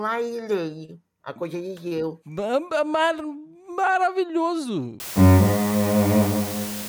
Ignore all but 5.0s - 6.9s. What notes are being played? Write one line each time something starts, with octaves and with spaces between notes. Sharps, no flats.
F#2
G#2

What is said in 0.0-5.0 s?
lá e leio. A coisa de ma- mar- maravilhoso.